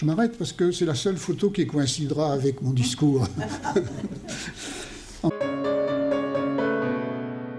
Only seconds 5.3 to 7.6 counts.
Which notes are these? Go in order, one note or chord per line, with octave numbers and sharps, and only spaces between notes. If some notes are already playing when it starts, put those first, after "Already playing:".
Already playing: G#3 C#5
C#3 C#5
G#3 D5
C#3 D5
G#3 C#5
C#3 C#5
A3 B4
B2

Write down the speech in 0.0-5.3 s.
m'arrête parce que c'est la seule photo qui coïncidera avec mon discours. en